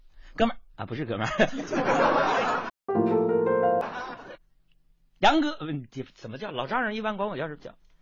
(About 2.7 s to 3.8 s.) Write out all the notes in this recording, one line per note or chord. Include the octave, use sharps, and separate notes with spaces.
G4
A2 F3 A#3 F4
A4
A#4
C5
F5